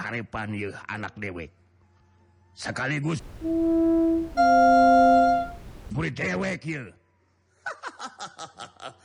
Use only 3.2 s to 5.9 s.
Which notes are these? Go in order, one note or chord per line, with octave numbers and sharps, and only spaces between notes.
E4
C4 F5